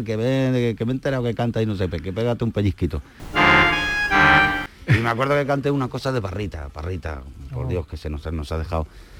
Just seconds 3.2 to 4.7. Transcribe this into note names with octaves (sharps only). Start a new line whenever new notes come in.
D#2 D3 F3 G#3 F5
G#5
D#2 D3 G3 G5